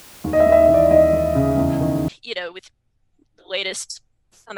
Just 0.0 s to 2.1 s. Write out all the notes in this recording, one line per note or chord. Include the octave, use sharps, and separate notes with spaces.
D#2
D#5
E5
D#2
E5
D#5
E3
D5
D#2 D#5
D#2
C#3
E2
D#3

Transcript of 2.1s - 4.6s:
you know, with the latest come